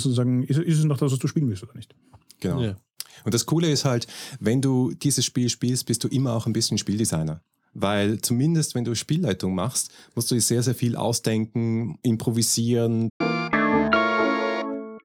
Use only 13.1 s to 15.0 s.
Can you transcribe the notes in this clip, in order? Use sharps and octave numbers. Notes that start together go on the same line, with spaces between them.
E3 A#3 F4 D6
D#3 A3 D4 D6 G#6 A6
D2
E4 F4 A#4 C#5 C#6 F6
C#4 E4 A4